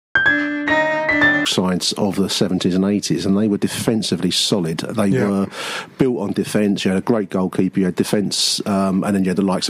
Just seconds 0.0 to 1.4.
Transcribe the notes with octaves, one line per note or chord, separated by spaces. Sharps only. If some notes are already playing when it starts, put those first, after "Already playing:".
G6
D4 G#6
D#4 A#6
D4 B6
A6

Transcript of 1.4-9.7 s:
sides of the 70s and 80s, and they were defensively solid. They Yeah. were built on defence. You had a great goalkeeper, you had defence, um, and then you had the likes